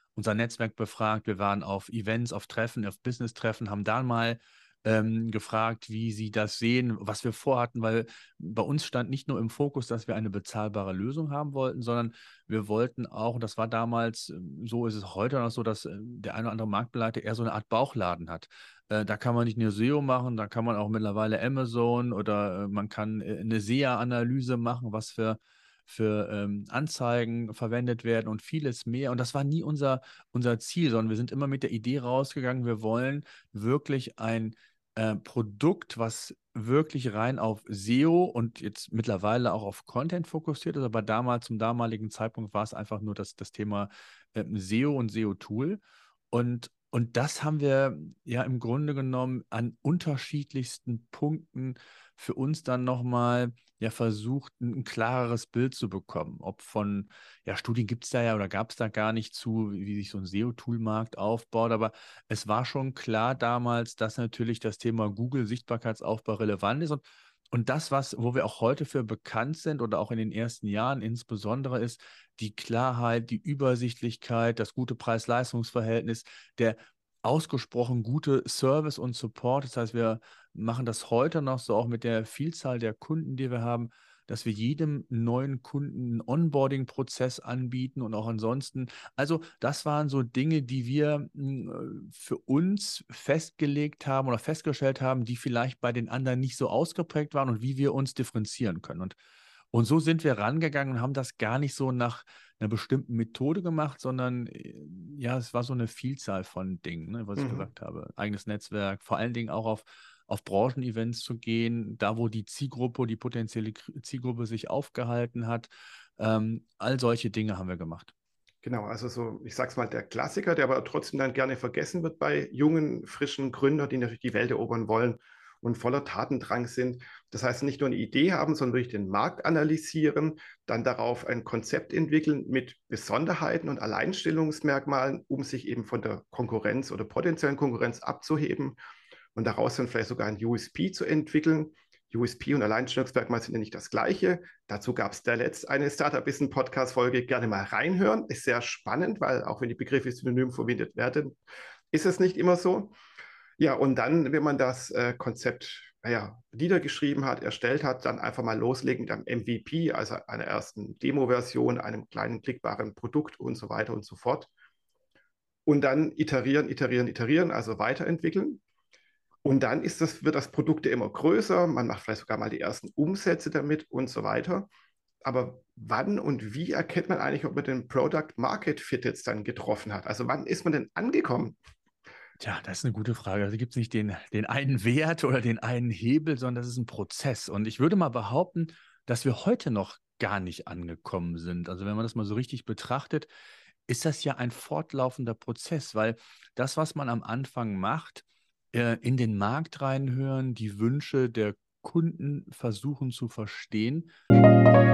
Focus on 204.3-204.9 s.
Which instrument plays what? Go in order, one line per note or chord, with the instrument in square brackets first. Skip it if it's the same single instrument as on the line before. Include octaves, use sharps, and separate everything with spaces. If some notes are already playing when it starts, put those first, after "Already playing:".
Already playing: [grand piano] A#2 G3 C#4 F4 [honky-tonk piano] F5
[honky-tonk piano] D#5
D#5
C#5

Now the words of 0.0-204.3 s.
unser Netzwerk befragt, wir waren auf Events, auf Treffen, auf Business-Treffen, haben da mal ähm, gefragt, wie sie das sehen, was wir vorhatten, weil bei uns stand nicht nur im Fokus, dass wir eine bezahlbare Lösung haben wollten, sondern wir wollten auch, und das war damals, ähm, so ist es heute noch so, dass äh, der eine oder andere Marktbegleiter eher so eine Art Bauchladen hat. Äh, da kann man nicht nur SEO machen, da kann man auch mittlerweile Amazon oder äh, man kann eine SEA-Analyse machen, was für für ähm, Anzeigen verwendet werden und vieles mehr. Und das war nie unser, unser Ziel, sondern wir sind immer mit der Idee rausgegangen, wir wollen wirklich ein äh, Produkt, was wirklich rein auf SEO und jetzt mittlerweile auch auf Content fokussiert ist, aber damals, zum damaligen Zeitpunkt war es einfach nur das, das Thema äh, SEO und SEO-Tool. Und, und das haben wir ja im Grunde genommen an unterschiedlichsten Punkten für uns dann nochmal ja versucht, ein, klareres Bild zu bekommen. Ob von, ja, Studien gibt es da ja oder gab es da gar nicht zu, wie, sich so ein SEO-Tool-Markt aufbaut. Aber es war schon klar damals, dass natürlich das Thema Google-Sichtbarkeitsaufbau relevant ist. Und und das, was, wo wir auch heute für bekannt sind oder auch in den ersten Jahren insbesondere ist, die Klarheit, die Übersichtlichkeit, das gute Preis-Leistungs-Verhältnis, der ausgesprochen gute Service und Support. Das heißt, wir machen das heute noch so auch mit der Vielzahl der Kunden, die wir haben, dass wir jedem neuen Kunden einen Onboarding-Prozess anbieten und auch ansonsten. Also das waren so Dinge, die wir hm, für uns festgelegt haben oder festgestellt haben, die vielleicht bei den anderen nicht so ausgeprägt waren und wie wir uns differenzieren können. Und und so sind wir rangegangen und haben das gar nicht so nach einer bestimmten Methode gemacht, sondern äh, ja, es war so eine Vielzahl von Dingen, ne, was mhm. ich gesagt habe. Eigenes Netzwerk, vor allen Dingen auch auf auf Branchenevents zu gehen, da wo die Zielgruppe, die potenzielle Zielgruppe sich aufgehalten hat. Ähm, all solche Dinge haben wir gemacht. Genau, also so, ich sag's mal, der Klassiker, der aber trotzdem dann gerne vergessen wird bei jungen, frischen Gründern, die natürlich die Welt erobern wollen und voller Tatendrang sind. Das heißt, nicht nur eine Idee haben, sondern wirklich den Markt analysieren, dann darauf ein Konzept entwickeln mit Besonderheiten und Alleinstellungsmerkmalen, um sich eben von der Konkurrenz oder potenziellen Konkurrenz abzuheben und daraus dann vielleicht sogar ein USP zu entwickeln. USP und Alleinstellungsmerkmal sind ja nicht das gleiche. Dazu gab es der letzte eine Startup Wissen Podcast Folge gerne mal reinhören. Ist sehr spannend, weil auch wenn die Begriffe synonym verwendet werden, ist es nicht immer so. Ja, und dann, wenn man das äh, Konzept naja, niedergeschrieben hat, erstellt hat, dann einfach mal loslegen mit einem MVP, also einer ersten Demo-Version, einem kleinen klickbaren Produkt und so weiter und so fort. Und dann iterieren, iterieren, iterieren, also weiterentwickeln. Und dann ist das, wird das Produkt immer größer, man macht vielleicht sogar mal die ersten Umsätze damit und so weiter. Aber wann und wie erkennt man eigentlich, ob man den Product Market Fit jetzt dann getroffen hat? Also wann ist man denn angekommen? Tja, das ist eine gute Frage. Also gibt es nicht den, den einen Wert oder den einen Hebel, sondern das ist ein Prozess. Und ich würde mal behaupten, dass wir heute noch gar nicht angekommen sind. Also wenn man das mal so richtig betrachtet, ist das ja ein fortlaufender Prozess, weil das, was man am Anfang macht, äh, in den Markt reinhören, die Wünsche der Kunden versuchen zu verstehen.